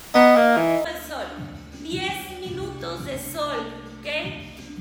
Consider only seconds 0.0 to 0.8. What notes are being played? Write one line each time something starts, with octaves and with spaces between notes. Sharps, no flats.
B3 D#4
A#3
E3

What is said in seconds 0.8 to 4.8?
de sol. 10 minutos de sol, ¿ok?